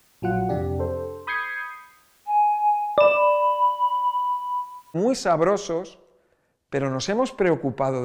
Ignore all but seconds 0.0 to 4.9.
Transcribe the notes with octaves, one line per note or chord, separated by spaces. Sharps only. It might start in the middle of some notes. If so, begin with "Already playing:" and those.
A#1 F#3 F4 F#5
F2 C3 D4 G4
A4 C5
B5 D#6 G6 G#6 C7 C#7
G#5
D5 B5 E7